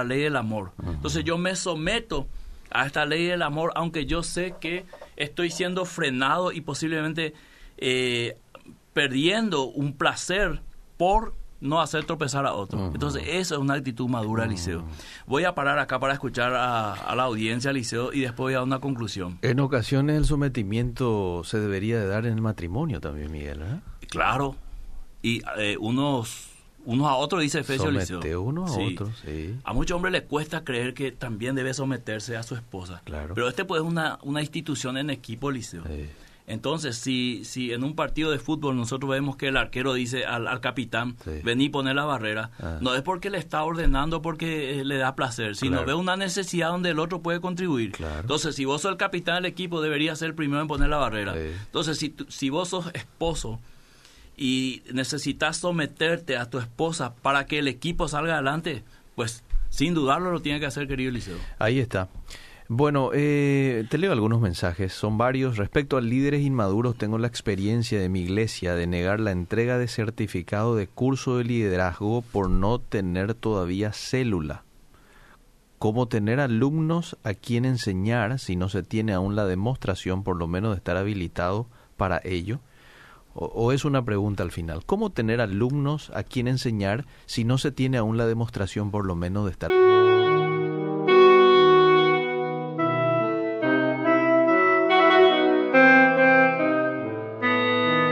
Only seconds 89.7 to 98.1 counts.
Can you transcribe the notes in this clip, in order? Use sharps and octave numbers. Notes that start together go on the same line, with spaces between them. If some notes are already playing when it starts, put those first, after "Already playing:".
Already playing: F#4
A2
D#3
G3
B3 F#4
D#3
B3
D#3
B2 E4
A3
C3 D#4
C3 E4
F#3 E4
F#3 F#4
E4
F#4
B3 D#4
E3 C4
C3 C4
C3 D#4
A2
A3 B3
D#3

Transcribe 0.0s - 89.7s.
ley del amor. Entonces yo me someto a esta ley del amor, aunque yo sé que estoy siendo frenado y posiblemente eh, perdiendo un placer por no hacer tropezar a otro. Entonces, eso es una actitud madura, Liceo. Voy a parar acá para escuchar a, la audiencia, Liceo, y después voy a dar una conclusión. En ocasiones el sometimiento se debería de dar en el matrimonio también, Miguel. ¿eh? Claro. Y eh, unos, unos a otros, dice Efesio Liceo. uno a otros, sí. A muchos hombres les cuesta creer que también debe someterse a su esposa. Claro. Pero este pues es una, una institución en equipo, Liceo. Sí. Entonces, si, si en un partido de fútbol nosotros vemos que el arquero dice al, capitán, vení y poner la barrera, ah. no es porque le está ordenando porque eh, le da placer, sino ve una necesidad donde el otro puede contribuir. Entonces, si vos sos el capitán del equipo, debería ser el primero en poner la barrera. Entonces, si, si vos sos esposo y necesitas someterte a tu esposa para que el equipo salga adelante, pues sin dudarlo lo tiene que hacer, querido Eliseo. Ahí está. Bueno, eh, te leo algunos mensajes, son varios. Respecto a líderes inmaduros, tengo la experiencia de mi iglesia de negar la entrega de certificado de curso de liderazgo por no tener todavía célula. ¿Cómo tener alumnos a quien enseñar si no se tiene aún la demostración, por lo menos, de estar habilitado para ello? O, es una pregunta al final. ¿Cómo tener alumnos a quien enseñar si no se tiene aún la demostración por lo menos de estar